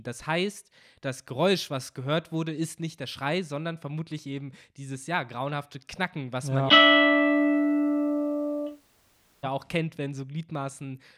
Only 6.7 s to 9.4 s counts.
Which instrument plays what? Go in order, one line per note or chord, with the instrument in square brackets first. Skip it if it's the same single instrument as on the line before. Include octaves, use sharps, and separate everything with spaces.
[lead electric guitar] D4 E5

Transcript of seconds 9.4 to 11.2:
ja auch kennt, wenn so Gliedmaßen